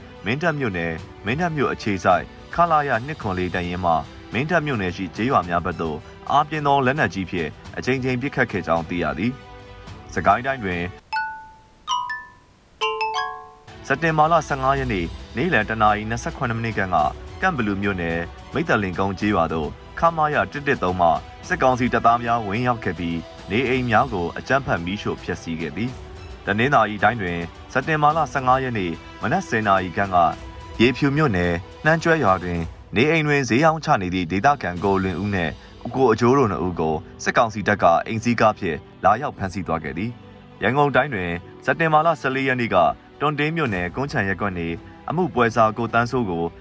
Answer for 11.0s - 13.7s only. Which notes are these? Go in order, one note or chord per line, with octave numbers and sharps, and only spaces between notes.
A5 F#6
B5 C6 D#6
A6
A4 A5 C6 D7 F7
A5
F#5 C6 C#6 G#6